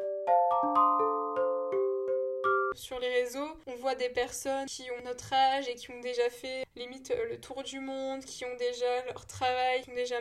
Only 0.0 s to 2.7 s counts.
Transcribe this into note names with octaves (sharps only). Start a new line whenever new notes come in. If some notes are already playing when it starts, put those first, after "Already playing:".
Already playing: G4 D5
C5 F5 A5
A#5 D6
D4
C6 D#6
A4
C5
G4
C5
G4 D6 F6